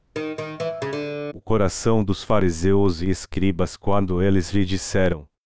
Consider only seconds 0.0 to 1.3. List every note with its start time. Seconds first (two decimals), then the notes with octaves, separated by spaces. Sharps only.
0.16 D#3
0.38 D#3
0.60 E3
0.82 C#3
0.93 D3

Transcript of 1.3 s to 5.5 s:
o coração dos fariseus e escribas quando eles lhe disseram: